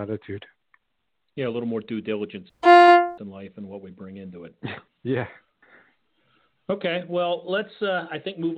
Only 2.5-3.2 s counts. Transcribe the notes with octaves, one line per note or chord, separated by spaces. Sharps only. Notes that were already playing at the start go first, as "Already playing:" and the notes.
F4